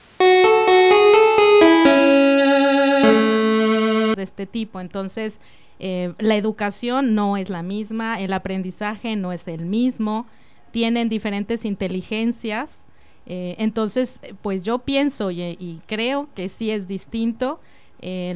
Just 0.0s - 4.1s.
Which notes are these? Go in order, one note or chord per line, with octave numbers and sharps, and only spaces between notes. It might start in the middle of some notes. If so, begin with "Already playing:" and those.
F#4
A4
F#4
G#4
A4
G#4
E4
C#4
A3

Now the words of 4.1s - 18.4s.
de este tipo. Entonces, la educación no es la misma, el aprendizaje no es el mismo, tienen diferentes inteligencias eh, entonces, pues yo pienso y, creo que sí es distinto. Eh,